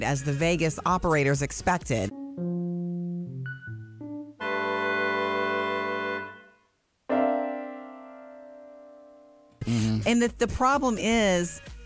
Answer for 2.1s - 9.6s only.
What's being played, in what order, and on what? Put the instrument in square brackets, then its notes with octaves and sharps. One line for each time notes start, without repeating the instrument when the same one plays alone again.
[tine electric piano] C#4
F3
C3
F#6
A2
D4
[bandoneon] G2 A3 B4 A5 C6
[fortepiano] C4 D4 A#4 E5 F5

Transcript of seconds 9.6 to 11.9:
Mm-hmm. And the the problem is.